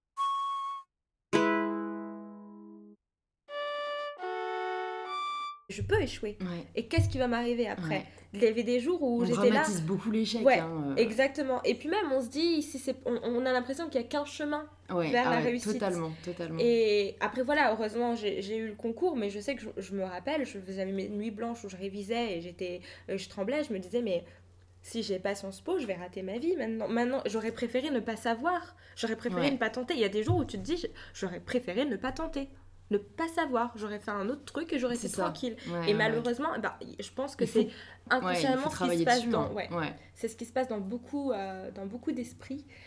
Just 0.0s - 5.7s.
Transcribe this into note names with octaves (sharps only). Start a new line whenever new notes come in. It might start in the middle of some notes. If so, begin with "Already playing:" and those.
C#6
G#3 E4 B4
D5
F#4 A4
D6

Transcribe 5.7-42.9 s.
je peux échouer. Et qu'est-ce qui va m'arriver après? Il y avait des jours où j'étais là. On beaucoup l'échec. Ouais, hein, euh. exactement. Et puis même, on se dit, si c'est, on, a l'impression qu'il n'y a qu'un chemin vers la ah réussite. Totalement, totalement. Et après, voilà, heureusement, j'ai eu le concours, mais je sais que je, me rappelle, je faisais mes nuits blanches où je révisais et j'étais, euh, je tremblais, je me disais, mais si j'ai pas Sciences Po, je vais rater ma vie maintenant. Maintenant, j'aurais préféré ne pas savoir. J'aurais préféré Ouais. ne pas tenter. Il y a des jours où tu te dis, j'aurais préféré ne pas tenter. Ne pas savoir. J'aurais fait un autre truc et j'aurais été ça. tranquille. Ouais, Et ouais. malheureusement, bah, je pense que c'est inconsciemment ce qui se passe dessus, dans. hein. C'est ce qui se passe dans beaucoup, euh, dans beaucoup d'esprits.